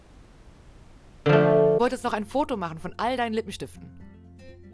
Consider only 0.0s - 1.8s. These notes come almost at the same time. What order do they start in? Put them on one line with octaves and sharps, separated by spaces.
D3 F3 A3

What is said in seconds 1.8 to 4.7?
wolltest noch ein Foto machen von all deinen Lippenstiften.